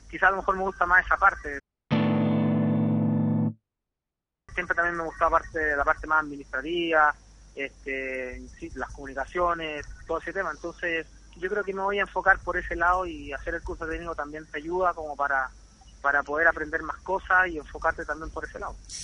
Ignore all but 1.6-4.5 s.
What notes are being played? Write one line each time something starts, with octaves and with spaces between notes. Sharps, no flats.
A2 D#3 A3 B3 D4 E4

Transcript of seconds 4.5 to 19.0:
Siempre también me gustaba parte, la parte más administrativa, este, las comunicaciones, todo ese tema. Entonces, yo creo que me voy a enfocar por ese lado y hacer el curso técnico también te ayuda como para, para poder aprender más cosas y enfocarte también por ese lado.